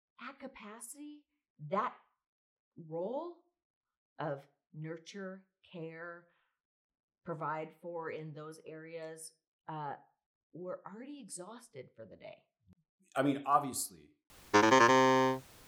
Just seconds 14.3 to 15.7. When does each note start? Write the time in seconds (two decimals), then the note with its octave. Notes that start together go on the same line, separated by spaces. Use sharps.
14.54 G#2
14.62 A2
14.71 C3
14.80 A#2
14.88 C3